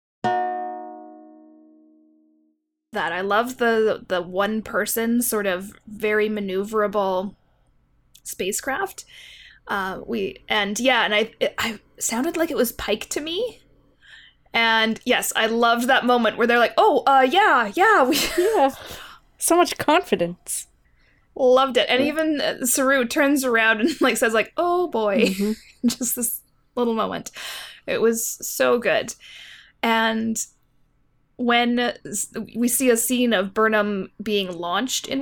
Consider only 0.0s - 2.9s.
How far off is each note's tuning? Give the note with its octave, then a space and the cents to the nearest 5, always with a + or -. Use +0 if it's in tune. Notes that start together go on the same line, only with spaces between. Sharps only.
A#3 +0 D#4 +0 F#4 -30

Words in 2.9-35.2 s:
that. I love the the one person sort of very maneuverable spacecraft. Uh, we and yeah, and I it, I sounded like it was Pike to me. And yes, I loved that moment where they're like, "Oh, uh, yeah, yeah, we yeah, so much confidence. loved it." And even uh, Saru turns around and like says, "Like, oh boy," Mhm. just this little moment. It was so good. And when we see a scene of Burnham being launched in